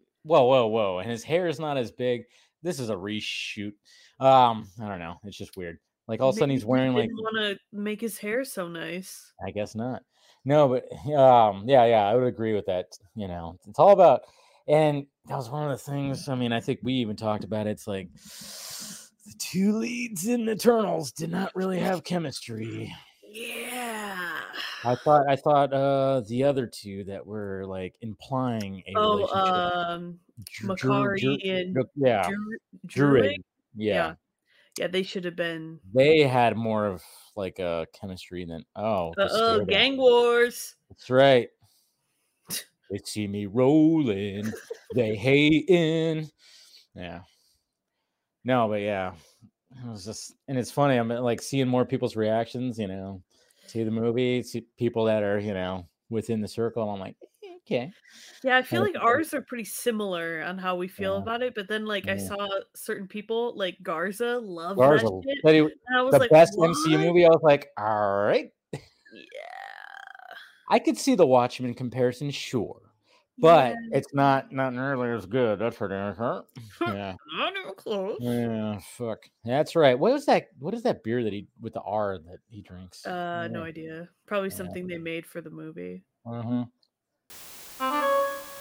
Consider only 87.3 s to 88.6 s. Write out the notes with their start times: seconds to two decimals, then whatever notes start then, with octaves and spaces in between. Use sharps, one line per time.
87.80 C4
87.91 D4
88.01 C#5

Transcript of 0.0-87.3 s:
whoa, whoa, whoa. And his hair is not as big. This is a reshoot. Um, I don't know. It's just weird. Like all of a sudden he's he wearing like didn't want to make his hair so nice. I guess not. No, but um, yeah, yeah, I would agree with that. You know, it's all about, and that was one of the things. I mean, I think we even talked about it. It's like the two leads in Eternals did not really have chemistry. Yeah. I thought, I thought uh the other two that were like implying a Oh, relationship. um, Makkari and Dru- yeah, Dru- Druig. Yeah. Yeah. Yeah, they should have been. they had more of like a chemistry than oh, the oh, gang wars. That's right. They see me rolling, they hating. Yeah. No, but yeah. It was just and it's funny. I'm like seeing more people's reactions, you know, to the movie, see people that are, you know, within the circle. I'm like, "Eh, okay. Yeah, I feel like ours are pretty similar on how we feel Yeah. about it. But then, like, I saw certain people like Garza love Garza, that shit, but he- and I was the like, best MCU "What?" movie, I was like, all right. Yeah, I could see the Watchmen comparison, sure. But yeah. it's not not nearly as good. That's for damn sure. Yeah. not even close. Yeah, fuck. That's right. What was that? What is that beer that he with the R that he drinks? Uh, no idea. Probably Yeah. something they made for the movie, Uh-huh.